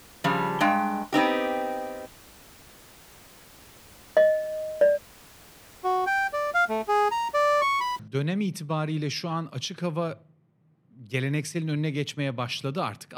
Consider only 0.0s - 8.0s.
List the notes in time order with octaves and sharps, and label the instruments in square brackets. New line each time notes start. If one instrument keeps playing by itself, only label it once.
[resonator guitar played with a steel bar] C#3 F3 G3
G2 G#3 G5
B3 C4 D#4 G4
[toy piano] D#5
D5
[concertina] F#4
G5
D5
F5
A3
G#4
A#5
D5
C#6
B5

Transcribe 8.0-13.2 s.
dönem itibariyle şu an açık hava gelenekselin önüne geçmeye başladı artık